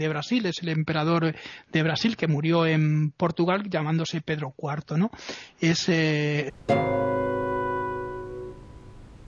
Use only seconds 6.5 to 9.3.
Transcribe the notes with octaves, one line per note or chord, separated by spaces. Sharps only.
G#2 C3 D#3 F#4 B4 C#5 F5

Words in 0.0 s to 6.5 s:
de Brasil es el emperador de Brasil que murió en Portugal llamándose Pedro IV no es eh,